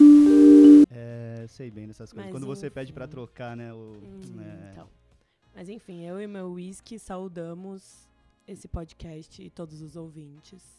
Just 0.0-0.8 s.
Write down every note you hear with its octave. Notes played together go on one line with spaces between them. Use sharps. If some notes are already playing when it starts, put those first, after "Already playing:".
Already playing: D4
G4 A#4
D4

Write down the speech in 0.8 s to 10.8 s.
É, sei bem dessas coisas. Mas Quando você enfim. pede para trocar, né? O, Hum, é, Então. Mas enfim, eu e meu whisky saudamos esse podcast e todos os ouvintes.